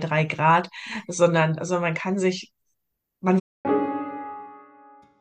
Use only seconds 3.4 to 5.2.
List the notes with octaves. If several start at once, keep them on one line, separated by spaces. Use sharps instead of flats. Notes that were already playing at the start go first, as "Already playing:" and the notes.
C#4 D4 G#4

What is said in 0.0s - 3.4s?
drei Grad, sondern also man kann sich, man